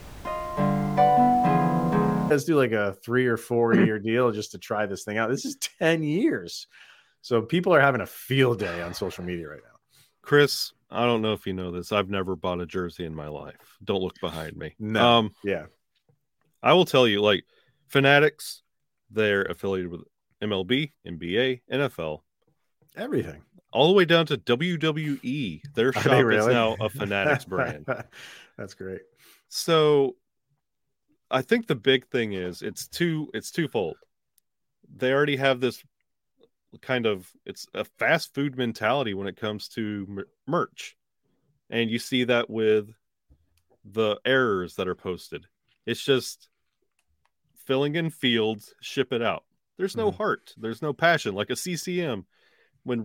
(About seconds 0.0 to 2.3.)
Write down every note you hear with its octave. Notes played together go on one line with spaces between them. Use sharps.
F4 D#5
D3 G3 F4 F5
B4 D5 F#5
B3 E4
D3 E3 F3 E4 F4 G#4
G#2 D3 F3 G#3